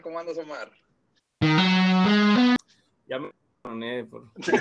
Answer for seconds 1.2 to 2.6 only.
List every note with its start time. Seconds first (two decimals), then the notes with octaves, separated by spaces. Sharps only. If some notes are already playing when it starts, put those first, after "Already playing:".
1.42 D#3
1.58 F#3
2.05 G#3
2.35 B3